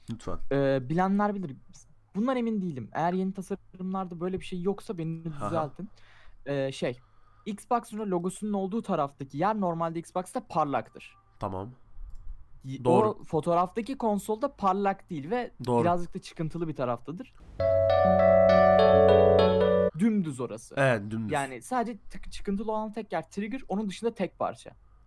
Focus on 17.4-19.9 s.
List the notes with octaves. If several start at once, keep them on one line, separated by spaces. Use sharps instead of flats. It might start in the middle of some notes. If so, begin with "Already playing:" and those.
F#2 C#5 E5
D5 F#5
F#3
C#5 E5
F#3 D5 F#5
A4 C#5
F#2
G#4 B4
F#3 A4 C#5
B4 D5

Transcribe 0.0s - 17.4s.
Lütfen. Ee, bilenler bilir. Bundan emin değilim. Eğer yeni tasarımlarda böyle bir şey yoksa beni düzeltin. Ee, şey Xbox'ın logosunun olduğu taraftaki yer normalde Xbox'ta parlaktır. Tamam. Doğru. O fotoğraftaki konsolda parlak değil ve Doğru. birazcık da çıkıntılı bir taraftadır.